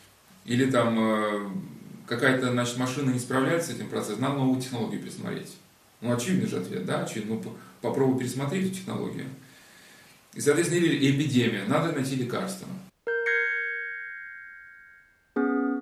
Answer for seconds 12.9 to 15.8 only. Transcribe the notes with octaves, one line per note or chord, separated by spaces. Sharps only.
A#4 G6
F6 G6 G#6 A#6 C7 C#7
B3 C#4 G#4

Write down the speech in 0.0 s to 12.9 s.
Или там э, какая-то, значит, машина не справляется с этим процессом, надо новую технологию пересмотреть. Ну, очевидный же ответ, да, очевидно. Ну, попробуй пересмотреть технологию. И, соответственно, или эпидемия, надо найти лекарство.